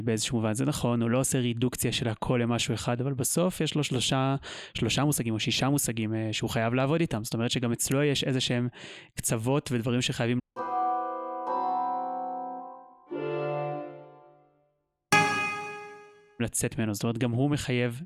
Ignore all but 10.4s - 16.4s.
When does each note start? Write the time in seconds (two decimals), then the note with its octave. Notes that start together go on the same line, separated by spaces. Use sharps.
10.56 B3 E4 G4 C5
11.47 F#3 C4 A5 B5
13.11 D3 D4 F4 G4 A#4 C5 F5
15.12 G#4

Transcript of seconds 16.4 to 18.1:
לצאת ממנו. זאת אומרת, גם הוא מחייב